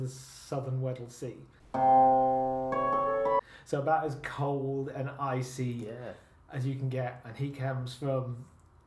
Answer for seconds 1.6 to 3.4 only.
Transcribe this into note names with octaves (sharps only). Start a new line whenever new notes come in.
C3
C#5
A4
B5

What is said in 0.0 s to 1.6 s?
the southern Weddell Sea,